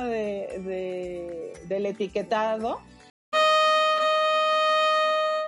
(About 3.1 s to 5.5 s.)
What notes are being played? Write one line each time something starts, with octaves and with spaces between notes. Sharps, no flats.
D#5
D#5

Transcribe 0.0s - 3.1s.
de, de, del etiquetado